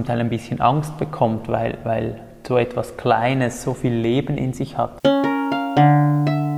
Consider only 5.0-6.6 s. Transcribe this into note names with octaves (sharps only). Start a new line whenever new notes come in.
C#4
A#4
F5
D3
E5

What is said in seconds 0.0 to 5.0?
Teil ein bisschen Angst bekommt, weil, weil so etwas Kleines so viel Leben in sich hat,